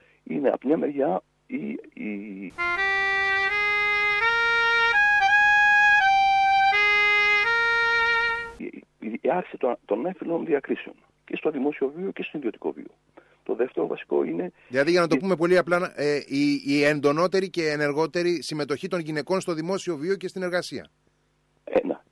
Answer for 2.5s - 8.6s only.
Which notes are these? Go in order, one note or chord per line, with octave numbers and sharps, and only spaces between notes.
F4
G4
G#4
A#4
G#5
G5
G#5
G5
G#4
A#4